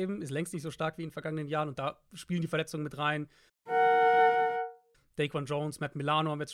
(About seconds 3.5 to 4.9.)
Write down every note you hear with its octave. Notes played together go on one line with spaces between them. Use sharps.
A#4 F#5